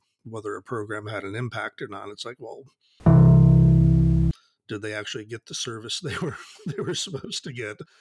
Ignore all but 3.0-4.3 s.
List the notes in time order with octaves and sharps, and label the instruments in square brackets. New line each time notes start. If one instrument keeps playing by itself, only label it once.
[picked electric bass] C2 C3 E3